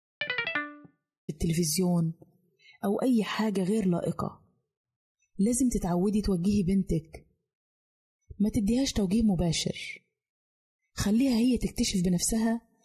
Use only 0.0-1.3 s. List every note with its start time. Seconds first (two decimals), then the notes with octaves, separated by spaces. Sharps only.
0.21 D5
0.30 B4
0.38 A#4
0.47 E5
0.55 D4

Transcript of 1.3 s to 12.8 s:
التلفزيون أو أي حاجة غير لائقة لازم تتعودي توجهي بنتك. ما تديهاش توجيه مباشر. خليها هي تكتشف بنفسها